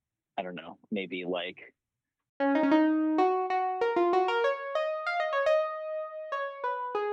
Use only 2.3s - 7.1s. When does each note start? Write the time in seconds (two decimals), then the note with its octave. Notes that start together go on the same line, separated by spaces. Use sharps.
2.40 C#4
2.55 D#4
2.63 C#4
2.71 D#4
3.18 F#4
3.50 F#4
3.81 A#4
3.96 F4
4.13 F#4
4.28 A#4
4.44 C#5
4.75 D#5
5.06 F5
5.20 D#5
5.33 C#5
5.46 D#5
6.32 C#5
6.64 B4
6.95 G#4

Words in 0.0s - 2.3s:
i don't know maybe like